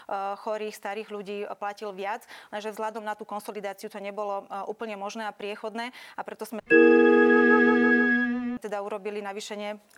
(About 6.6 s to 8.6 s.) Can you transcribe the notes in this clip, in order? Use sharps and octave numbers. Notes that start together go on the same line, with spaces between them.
B3 E4 G#4 A#4 G#6 E7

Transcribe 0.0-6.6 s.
chorých, starých ľudí platil viac. Lenže vzhľadom na tú konsolidáciu to nebolo e, úplne možné a priechodné a preto sme